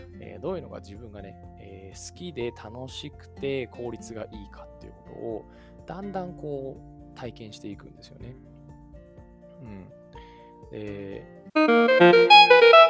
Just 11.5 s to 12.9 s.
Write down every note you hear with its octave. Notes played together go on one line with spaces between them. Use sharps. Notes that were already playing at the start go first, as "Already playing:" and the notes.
D#4
A#3
C5
F3
A#4
G#5
B4
A#4
E5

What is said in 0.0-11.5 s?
えー、どういうのが自分がね、えー、好きで楽しくて効率がいいかっていうことを、だんだんこう体験していくんですよね。うん。で、